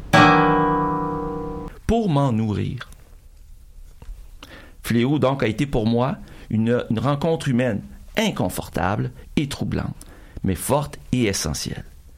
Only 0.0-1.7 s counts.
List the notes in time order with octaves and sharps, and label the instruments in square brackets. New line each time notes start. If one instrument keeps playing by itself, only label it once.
[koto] D#3 E3 F#3 A#3 D4 E4